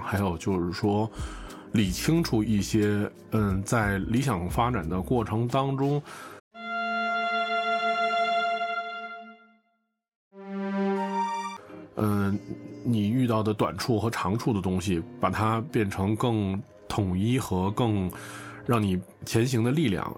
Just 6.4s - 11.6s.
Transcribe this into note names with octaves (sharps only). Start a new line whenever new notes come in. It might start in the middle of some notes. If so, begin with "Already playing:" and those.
A3 F5
G3
A#5 D6